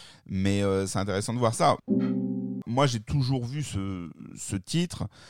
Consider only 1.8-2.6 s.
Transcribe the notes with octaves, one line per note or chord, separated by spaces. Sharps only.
B2 G3 C4